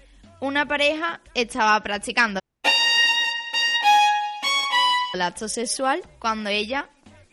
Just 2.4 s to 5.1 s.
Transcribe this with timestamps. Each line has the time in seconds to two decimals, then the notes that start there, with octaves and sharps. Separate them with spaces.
2.65 A#5
3.54 A#5
3.83 G#5
4.43 C#6
4.72 B5